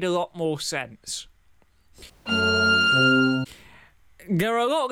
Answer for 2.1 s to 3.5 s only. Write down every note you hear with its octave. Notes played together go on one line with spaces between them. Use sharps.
F#2 A3 F6
C3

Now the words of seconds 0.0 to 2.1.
a lot more sense.